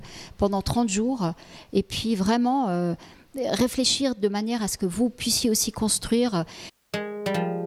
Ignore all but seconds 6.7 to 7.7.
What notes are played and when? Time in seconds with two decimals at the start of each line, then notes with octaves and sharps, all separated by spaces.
6.94 G#3
7.26 G3
7.34 F3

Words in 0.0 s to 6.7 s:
pendant 30 jours et puis vraiment réfléchir de manière à ce que vous puissiez aussi construire